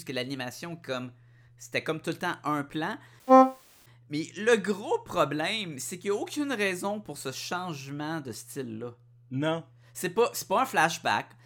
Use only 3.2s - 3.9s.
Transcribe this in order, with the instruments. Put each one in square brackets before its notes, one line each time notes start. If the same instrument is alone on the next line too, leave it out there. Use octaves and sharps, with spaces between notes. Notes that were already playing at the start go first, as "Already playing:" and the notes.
[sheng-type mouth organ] C4